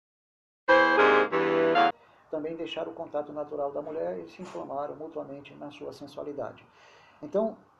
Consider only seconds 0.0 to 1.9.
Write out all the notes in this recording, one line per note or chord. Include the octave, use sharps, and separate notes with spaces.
E2 E3 C5
G#2 C3 A#3 D4 G#4
E2 G2 E3
E2 A2 F#3 F5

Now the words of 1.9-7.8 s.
Também deixaram o contato natural da mulher e se inflamaram mutuamente na sua sensualidade. Então,